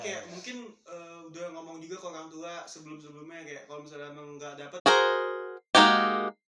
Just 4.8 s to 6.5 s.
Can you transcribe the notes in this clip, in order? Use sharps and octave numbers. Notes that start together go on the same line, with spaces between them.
F#4 G#4 A#4 C5
G#3 A#3 D#4 F#4 G4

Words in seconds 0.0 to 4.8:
kayak mungkin eh, udah ngomong juga ke orang tua sebelum sebelumnya kayak kalau misalnya emang nggak dapat